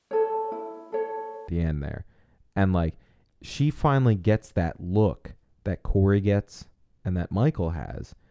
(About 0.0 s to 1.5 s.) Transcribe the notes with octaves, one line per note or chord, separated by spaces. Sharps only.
A4 C#5
E4
A4 C#5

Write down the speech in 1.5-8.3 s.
the end there, and like she finally gets that look that Corey gets and that Michael has.